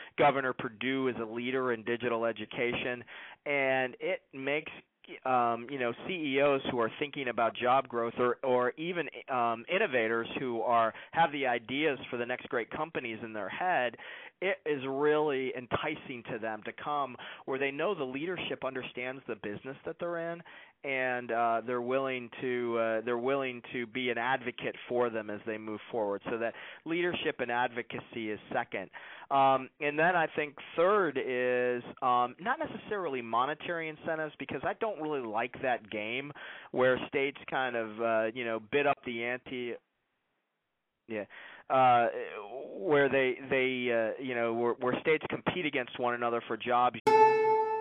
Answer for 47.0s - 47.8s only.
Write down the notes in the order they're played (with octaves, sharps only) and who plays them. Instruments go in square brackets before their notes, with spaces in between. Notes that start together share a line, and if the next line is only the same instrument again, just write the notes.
[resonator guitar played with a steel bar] A4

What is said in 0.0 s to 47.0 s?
Governor Perdue is a leader in digital education, and it makes um, you know CEOs who are thinking about job growth, or or even um, innovators who are have the ideas for the next great companies in their head, it is really enticing to them to come where they know the leadership understands the business that they're in and uh, they're willing to uh, they're willing to be an advocate for them as they move forward. So that leadership and advocacy is second, um, and then I think third is um, not necessarily monetary incentives because I don't really like that game where states kind of uh, you know bid up the ante. Yeah, uh, where they they uh, you know where, where states compete against one another for jobs